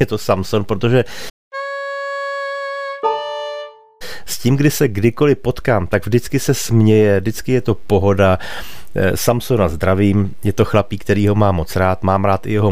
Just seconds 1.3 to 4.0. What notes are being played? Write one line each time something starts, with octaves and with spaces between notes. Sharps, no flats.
C#5
A4 D5 A5 A#5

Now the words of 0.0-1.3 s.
je to Samson, protože